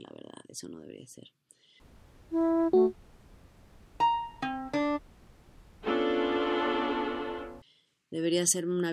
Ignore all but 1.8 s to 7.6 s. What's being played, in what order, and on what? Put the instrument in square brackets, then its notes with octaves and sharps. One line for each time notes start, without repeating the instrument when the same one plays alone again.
[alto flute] E4
[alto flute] A3 [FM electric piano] F#4
[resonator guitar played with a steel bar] A#5
C4
D4
[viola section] B3 C#4 D4 F4 A4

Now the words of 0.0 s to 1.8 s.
la verdad, eso no debería ser.